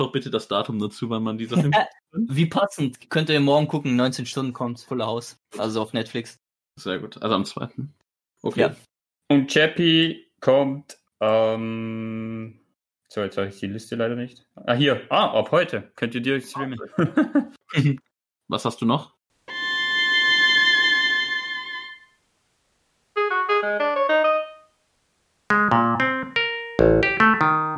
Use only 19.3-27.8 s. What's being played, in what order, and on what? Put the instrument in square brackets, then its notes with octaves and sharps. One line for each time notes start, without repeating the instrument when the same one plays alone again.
[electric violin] C6 A6
[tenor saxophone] G#4
F#4
G#4
G#3
D4
C#5
D#4
D#5
[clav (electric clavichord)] G#3
A#2
C4
A#4
A1
G4
A3
D#3